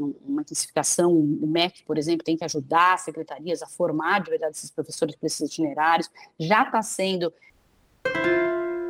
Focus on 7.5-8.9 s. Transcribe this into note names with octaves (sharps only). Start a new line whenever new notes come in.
C5
E4
F4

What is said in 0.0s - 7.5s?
uma intensificação, o MEC, por exemplo, tem que ajudar as secretarias a formar de verdade esses professores para esses itinerários, já está sendo